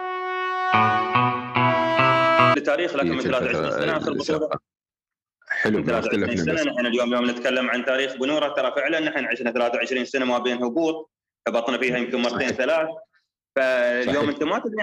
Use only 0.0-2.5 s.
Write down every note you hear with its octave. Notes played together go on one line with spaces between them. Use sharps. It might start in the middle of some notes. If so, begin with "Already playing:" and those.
Already playing: F#4
A2
B2
B2 E4
C3
B2